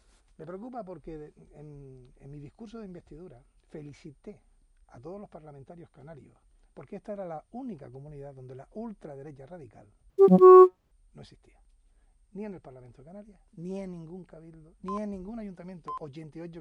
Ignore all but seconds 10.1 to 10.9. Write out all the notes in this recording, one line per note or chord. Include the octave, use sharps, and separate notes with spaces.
G4
F#3
F#4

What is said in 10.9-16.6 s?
no existía. Ni en el Parlamento de Canarias, ni en ningún cabildo, ni en ningún ayuntamiento 88